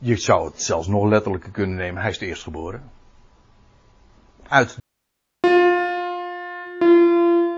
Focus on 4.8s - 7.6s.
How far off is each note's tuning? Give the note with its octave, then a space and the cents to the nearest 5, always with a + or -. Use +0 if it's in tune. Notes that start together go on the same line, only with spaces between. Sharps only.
F4 +20
F4 -35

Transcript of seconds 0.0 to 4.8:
Je zou het zelfs nog letterlijker kunnen nemen. Hij is de eerstgeboren. Uit